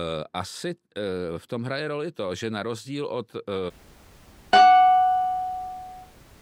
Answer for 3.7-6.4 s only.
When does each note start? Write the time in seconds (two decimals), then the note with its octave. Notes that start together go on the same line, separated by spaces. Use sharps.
4.53 F#5 D6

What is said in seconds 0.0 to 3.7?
asi uh, v tom hraje roli to, že na rozdíl od uh,